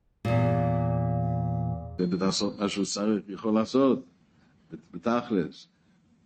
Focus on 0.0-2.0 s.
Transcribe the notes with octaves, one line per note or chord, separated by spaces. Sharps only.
E2 A#2